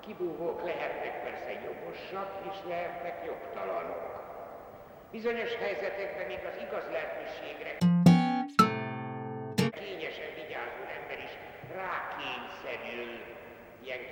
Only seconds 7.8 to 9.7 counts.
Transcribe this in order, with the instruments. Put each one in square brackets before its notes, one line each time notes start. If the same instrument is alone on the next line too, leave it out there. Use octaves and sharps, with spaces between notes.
[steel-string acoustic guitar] F3
[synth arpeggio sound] F3 [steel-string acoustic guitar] B3 C#4 G5
[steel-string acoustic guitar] A2 C3 A3 [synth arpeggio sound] E6
[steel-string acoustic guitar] C#3 A3 A#3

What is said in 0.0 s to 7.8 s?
kibúvók lehetnek persze jogosak, és lehetnek jogtalanok. Bizonyos helyzetekben még az igaz lehetőségre